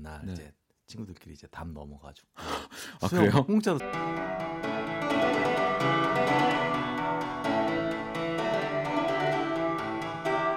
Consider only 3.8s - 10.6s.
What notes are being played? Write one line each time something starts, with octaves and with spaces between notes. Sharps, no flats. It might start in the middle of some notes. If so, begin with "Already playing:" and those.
Already playing: G3 B3
E3
F#2
E3
A2 A3 C#4
E3
D4
A2 A3 C#4
G3 B3
E3 F#3 A3
G3 B3
F#2 G3
C#3 E3 G3
F#2
G3 B3
C#3 E3 B3 D4
B3 D4
E2
B2
E2
B2
A2 A3 C#4
E3
A2
E3
E2 F#3 A3
G3
D3
E2 B3 D4
C#4 E4
D3 E4 G4
D4 F#4
A4
A2 E4 G4
E3
A2
E3
E2 E4 G4